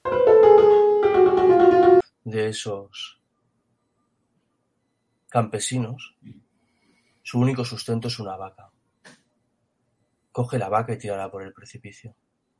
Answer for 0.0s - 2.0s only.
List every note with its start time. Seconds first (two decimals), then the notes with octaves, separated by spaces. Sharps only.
0.05 C5
0.12 B4
0.27 A4
0.43 G#4
0.58 G#4
1.03 G4
1.14 F#4
1.26 F#4
1.37 F#4
1.49 F4
1.60 F#4
1.71 F4
1.83 F#4